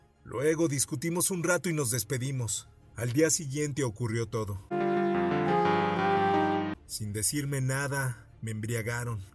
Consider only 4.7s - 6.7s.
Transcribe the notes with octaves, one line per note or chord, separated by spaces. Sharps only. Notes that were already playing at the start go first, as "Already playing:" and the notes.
Already playing: D3 G3 F4
G3
G3
F2
D3
F3 G#4
G2
F3
G2 G4
G2
D#4